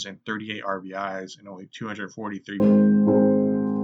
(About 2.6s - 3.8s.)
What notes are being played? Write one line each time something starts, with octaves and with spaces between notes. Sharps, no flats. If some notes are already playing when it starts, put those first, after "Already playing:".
Already playing: G#2 D#3 G#3 C4 C5
G#2 D#3 G#3 C4